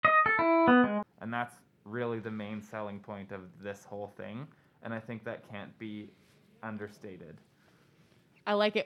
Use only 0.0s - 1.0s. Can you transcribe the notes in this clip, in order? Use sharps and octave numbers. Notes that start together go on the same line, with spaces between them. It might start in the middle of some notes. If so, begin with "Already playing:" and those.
D#5
A4
E4
B3
G#3